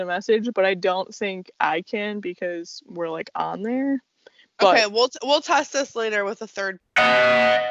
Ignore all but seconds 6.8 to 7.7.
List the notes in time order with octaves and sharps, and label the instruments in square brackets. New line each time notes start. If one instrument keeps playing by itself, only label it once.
[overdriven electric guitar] D#5 F#5